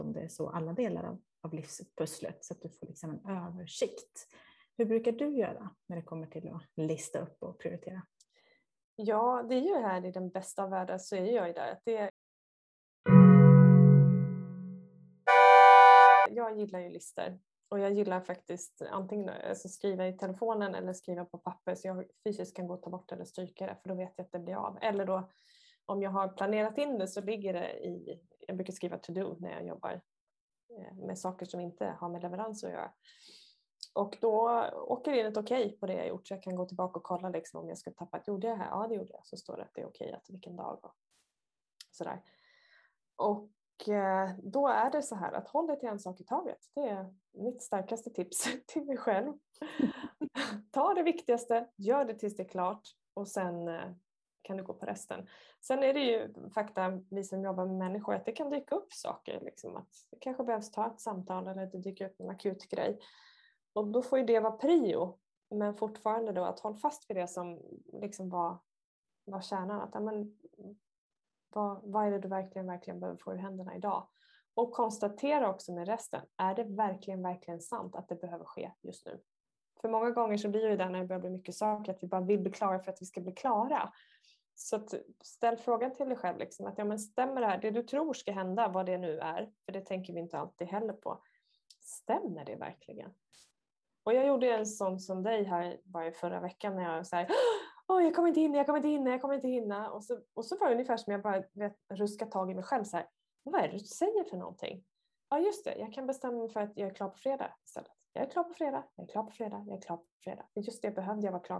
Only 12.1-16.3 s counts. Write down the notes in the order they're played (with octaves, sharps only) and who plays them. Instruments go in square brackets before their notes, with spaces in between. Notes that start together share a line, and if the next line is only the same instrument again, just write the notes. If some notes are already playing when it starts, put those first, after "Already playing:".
[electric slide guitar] C#3 F#3 G#4 B4
[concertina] B4 D5 F#5 G5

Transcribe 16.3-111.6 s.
jag gillar ju listor och jag gillar faktiskt antingen alltså skriva i telefonen eller skriva på papper så jag fysiskt kan gå och ta bort eller stryka det för då vet jag att det blir av. Eller då om jag har planerat in det så ligger det i, jag brukar skriva to do när jag jobbar eh, med saker som inte har med leverans att göra. Och då åker det in ett okej okay på det jag gjort så jag kan gå tillbaka och kolla liksom om jag ska tappa, gjorde jag det här? Ja det gjorde jag. Så står det att det är okej, okay, att vilken dag och sådär. Och då är det så här att håll dig till en sak i taget. Det är mitt starkaste tips till mig själv. Ta det viktigaste, gör det tills det är klart och sen eh, kan du gå på resten. Sen är det ju fakta, vi som jobbar med människor, att det kan dyka upp saker. Liksom, att det kanske behövs ta ett samtal eller att det dyker upp en akut grej. Och då får ju det vara prio. Men fortfarande då att hålla fast vid det som liksom var, var kärnan. Att, ja, men, vad, vad är det du verkligen, verkligen behöver få ur händerna idag? Och konstatera också med resten, är det verkligen, verkligen sant att det behöver ske just nu? För många gånger så blir det där när det börjar bli mycket saker att vi bara vill bli klara för att vi ska bli klara. Så att ställ frågan till dig själv, liksom, att ja, men stämmer det här, det du tror ska hända, vad det nu är, för det tänker vi inte alltid heller på, stämmer det verkligen? Och jag gjorde en sån som dig här bara förra veckan när jag så här, Åh, jag kommer inte hinna, jag kommer inte hinna, jag kommer inte hinna. Och så, och så var det ungefär som jag bara vet, ruskade tag i mig själv. Så här, vad är det du säger för någonting? Ja just det, jag kan bestämma mig för att jag är klar på fredag istället. Jag är klar på fredag, jag är klar på fredag, jag är klar på fredag. Just det behövde jag vara klar